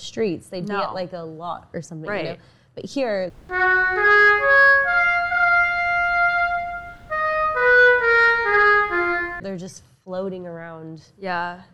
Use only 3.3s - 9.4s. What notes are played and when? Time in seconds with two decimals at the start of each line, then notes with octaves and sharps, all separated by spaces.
3.51 F#4
3.97 G#4
4.41 C#5
4.86 F5
5.31 F5
7.11 D#5
7.56 B4
8.00 A#4
8.45 G#4
8.91 F4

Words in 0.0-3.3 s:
streets they'd be at like a lot or something you know Right. but here